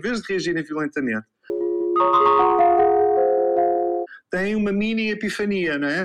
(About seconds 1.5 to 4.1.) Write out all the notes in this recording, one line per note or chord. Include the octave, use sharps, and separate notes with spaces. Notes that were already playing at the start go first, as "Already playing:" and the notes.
Already playing: F4 G#4 C#5
F4
F4
D#6
C#5 A#5 C#6
C6 D#6
G#4
A#5 C#6
F4 F#5
F4 F5
G#4 F#5
G#4
C5
F4
F4 F5
F4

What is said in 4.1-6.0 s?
têm uma mini epifania, não é?